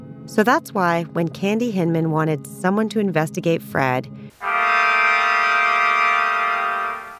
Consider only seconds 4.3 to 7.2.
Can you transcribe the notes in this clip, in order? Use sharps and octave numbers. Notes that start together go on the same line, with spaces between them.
G3 A3 A#3 G4 F5 D#6